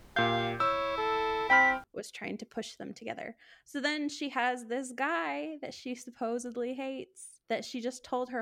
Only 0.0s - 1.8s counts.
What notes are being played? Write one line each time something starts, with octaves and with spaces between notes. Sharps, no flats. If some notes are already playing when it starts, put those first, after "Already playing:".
A#2 G4 F5 G6
E4 C#5 E6
A4
C4 G5 B5 F6 B6